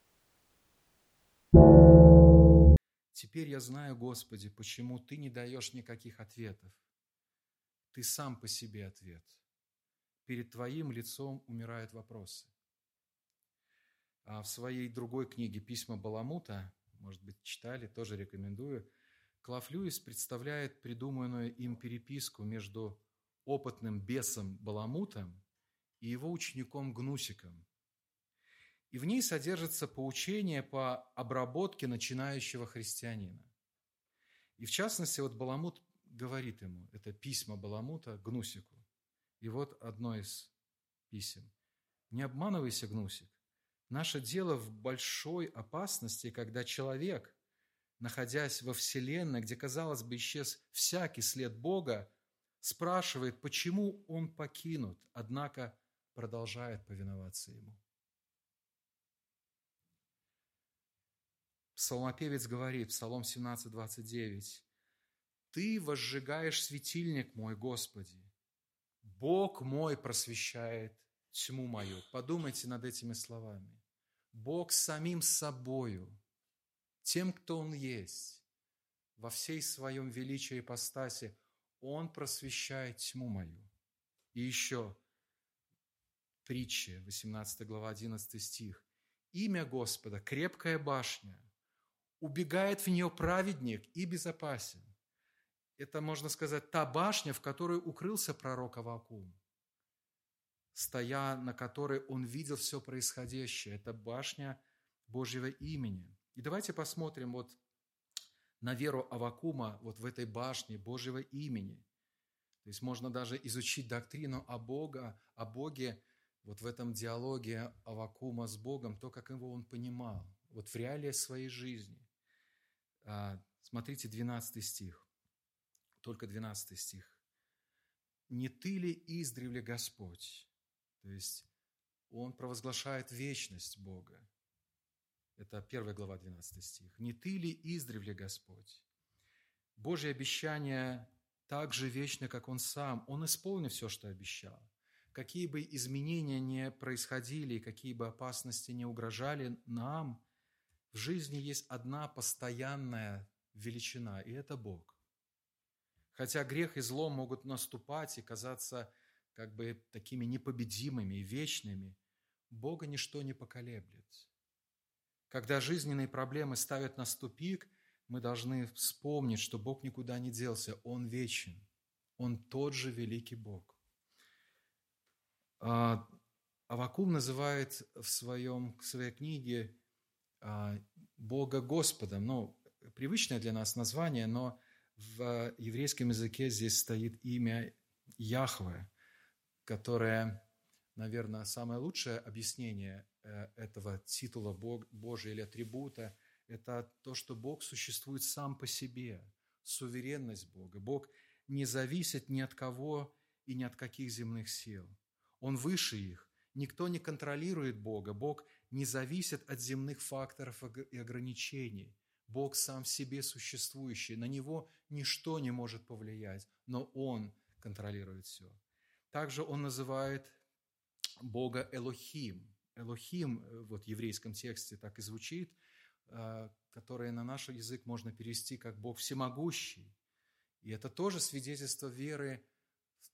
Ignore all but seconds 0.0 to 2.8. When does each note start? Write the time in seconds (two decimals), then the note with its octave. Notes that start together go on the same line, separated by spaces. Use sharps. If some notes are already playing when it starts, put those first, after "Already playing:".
1.54 D2 E3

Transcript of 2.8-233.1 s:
«Теперь я знаю, Господи, почему Ты не даешь никаких ответов. Ты сам по себе ответ. Перед Твоим лицом умирают вопросы». А в своей другой книге «Письма Баламута», может быть, читали, тоже рекомендую, Клав Льюис представляет придуманную им переписку между опытным бесом Баламутом и его учеником Гнусиком. И в ней содержится поучение по обработке начинающего христианина. И в частности, вот Баламут говорит ему, это письма Баламута Гнусику. И вот одно из писем. «Не обманывайся, Гнусик. Наше дело в большой опасности, когда человек, находясь во Вселенной, где, казалось бы, исчез всякий след Бога, спрашивает, почему он покинут, однако продолжает повиноваться ему. Псалмопевец говорит, Псалом 17, 29, «Ты возжигаешь светильник мой, Господи, Бог мой просвещает тьму мою». Подумайте над этими словами. Бог самим собою, тем, кто Он есть, во всей своем величии и ипостаси, он просвещает тьму мою. И еще притча, 18 глава, 11 стих. Имя Господа– крепкая башня, убегает в нее праведник и безопасен. Это, можно сказать, та башня, в которой укрылся пророк Авакум, стоя на которой он видел все происходящее. Это башня Божьего имени. И давайте посмотрим вот на веру Авакума вот в этой башне Божьего имени. То есть можно даже изучить доктрину о, Бога, о Боге вот в этом диалоге Авакума с Богом, то, как его он понимал, вот в реалиях своей жизни. А, смотрите, 12 стих, только 12 стих. «Не ты ли издревле Господь?» То есть он провозглашает вечность Бога. Это 1 глава, 12 стих. «Не ты ли издревле, Господь?» Божье обещание так же вечно, как Он сам. Он исполнит все, что обещал. Какие бы изменения не происходили, какие бы опасности не угрожали нам, в жизни есть одна постоянная величина, и это Бог. Хотя грех и зло могут наступать и казаться как бы такими непобедимыми и вечными, Бога ничто не поколеблет. Когда жизненные проблемы ставят нас в тупик, мы должны вспомнить, что Бог никуда не делся, Он вечен, Он тот же великий Бог. А, Авакум называет в, своем, в своей книге Бога Господом. Ну, привычное для нас название, но в еврейском языке здесь стоит имя Яхве, которое, наверное, самое лучшее объяснение Э, этого титула Бог, Божия или атрибута, это то, что Бог существует сам по себе, суверенность Бога. Бог не зависит ни от кого и ни от каких земных сил. Он выше их. Никто не контролирует Бога. Бог не зависит от земных факторов и ограничений. Бог сам в себе существующий. На Него ничто не может повлиять, но Он контролирует все. Также Он называет Бога Элохим– Элохим э, вот в еврейском тексте так и звучит, э, которое на наш язык можно перевести как Бог всемогущий. И это тоже свидетельство веры